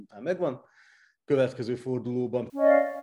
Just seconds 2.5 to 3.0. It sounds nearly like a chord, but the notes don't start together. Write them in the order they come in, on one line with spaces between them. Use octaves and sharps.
C#4 D#5 D5 F5